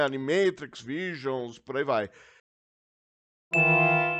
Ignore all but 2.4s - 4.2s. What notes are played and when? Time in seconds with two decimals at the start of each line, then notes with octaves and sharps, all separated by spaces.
3.54 D#3 E3 E4 F4 E7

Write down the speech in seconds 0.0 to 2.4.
Animatrix, Visions, por aí vai.